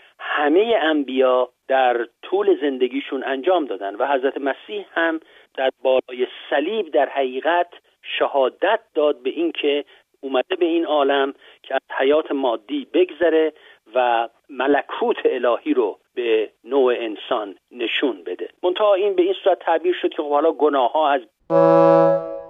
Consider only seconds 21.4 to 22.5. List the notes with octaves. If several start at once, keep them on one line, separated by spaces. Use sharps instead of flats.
E3 C#5